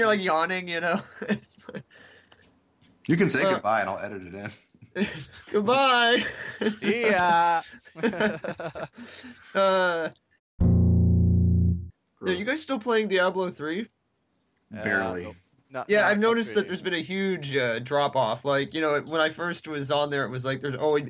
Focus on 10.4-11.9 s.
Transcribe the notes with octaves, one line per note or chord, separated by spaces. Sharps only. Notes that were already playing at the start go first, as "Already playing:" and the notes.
F2 A#2